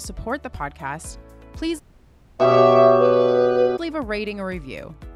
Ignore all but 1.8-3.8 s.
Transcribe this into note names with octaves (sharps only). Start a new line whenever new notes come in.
B2 G4 C#5 E5
B4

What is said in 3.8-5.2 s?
leave a rating or review